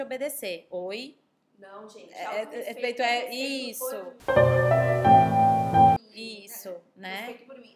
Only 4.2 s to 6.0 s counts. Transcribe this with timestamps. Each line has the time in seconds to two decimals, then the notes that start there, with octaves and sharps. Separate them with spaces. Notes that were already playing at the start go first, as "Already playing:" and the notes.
4.28 C5
4.36 B2 D5
4.71 E5
5.04 A2 E3 G5
5.73 A2 E3 G5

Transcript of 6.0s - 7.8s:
mim, isso, né? né? Respeito por mim.